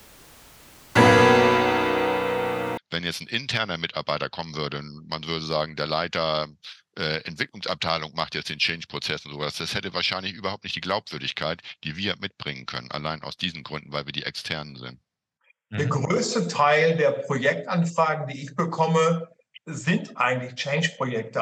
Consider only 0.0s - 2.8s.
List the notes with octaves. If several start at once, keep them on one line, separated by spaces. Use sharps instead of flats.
B1 F#2 A#3 B3 B5 G#6